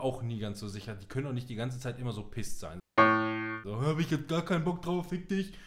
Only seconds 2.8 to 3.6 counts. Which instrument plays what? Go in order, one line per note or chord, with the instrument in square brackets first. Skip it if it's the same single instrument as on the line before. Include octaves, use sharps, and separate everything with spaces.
[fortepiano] A2 C#5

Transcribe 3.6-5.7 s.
So, habe ich jetzt gar keinen Bock drauf, fick dich.